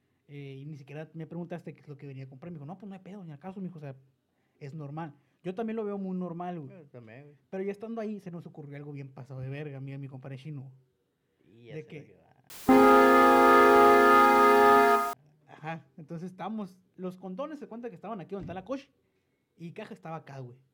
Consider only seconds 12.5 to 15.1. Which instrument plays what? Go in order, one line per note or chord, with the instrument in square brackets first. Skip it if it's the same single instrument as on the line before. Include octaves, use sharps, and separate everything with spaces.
[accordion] A#3 F4 G#4 [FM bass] C4